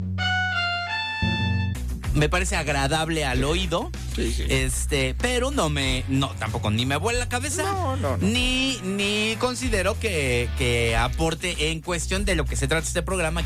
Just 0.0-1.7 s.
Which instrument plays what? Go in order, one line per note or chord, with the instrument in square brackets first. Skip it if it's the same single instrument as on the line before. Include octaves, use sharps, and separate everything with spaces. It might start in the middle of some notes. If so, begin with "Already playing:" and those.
Already playing: [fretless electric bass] F#2
[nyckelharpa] F#5
F5
A5
[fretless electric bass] F2 A2
F#2 A#2